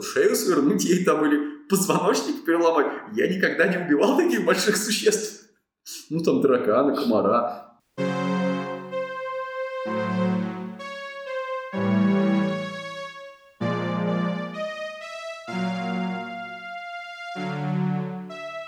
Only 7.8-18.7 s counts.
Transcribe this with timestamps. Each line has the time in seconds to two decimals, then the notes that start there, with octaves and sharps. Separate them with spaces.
7.97 C#3 F#3 C5
8.91 C5
9.85 A2 F#3
10.79 C#5
11.26 C5
11.72 A2 E3 G3 C#5
13.60 A#2 F3 G#3 D5
14.07 D5
14.53 D#5
15.01 E5
15.47 A#2 F#3 F5
17.35 D3 F#3
18.29 E5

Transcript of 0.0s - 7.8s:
Шею свернуть ей там или позвоночник переломать? Я никогда не убивал таких больших существ. Ну, там тараканы, комара.